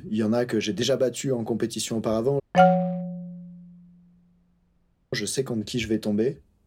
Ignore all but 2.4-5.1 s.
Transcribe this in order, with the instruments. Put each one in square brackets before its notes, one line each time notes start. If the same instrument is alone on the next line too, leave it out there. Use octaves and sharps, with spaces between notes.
[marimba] F3 C#5 F#5 F6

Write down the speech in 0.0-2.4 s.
Il y en a que j'ai déjà battu en compétition auparavant.